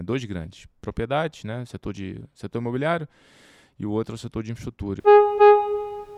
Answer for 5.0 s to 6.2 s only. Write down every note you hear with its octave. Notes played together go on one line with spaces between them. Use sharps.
G#4
G#4